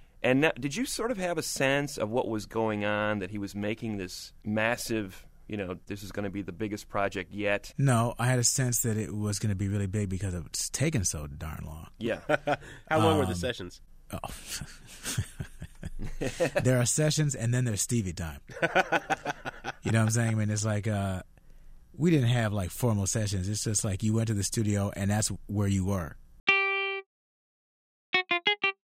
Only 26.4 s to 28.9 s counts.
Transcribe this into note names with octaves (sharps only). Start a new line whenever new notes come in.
G4
F#4
F4
G#4
G4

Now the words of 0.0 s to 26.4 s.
And now, did you sort of have a sense of what was going on, that he was making this massive, you know, this is going to be the biggest project yet? No, I had a sense that it was going to be really big because it's taken so darn long. Yeah. How long Um, were the sessions? Oh. there are sessions and then there's Stevie time. you know what I'm saying? I mean, it's like uh, we didn't have like formal sessions. It's just like you went to the studio and that's where you were.